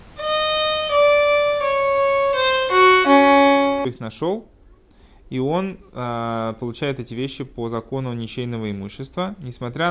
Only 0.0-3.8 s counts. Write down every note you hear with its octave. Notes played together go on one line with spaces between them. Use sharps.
D#5
D5
C#5
C5
F#4
C#4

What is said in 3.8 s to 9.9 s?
их нашел, и он э, получает эти вещи по закону ничейного имущества, несмотря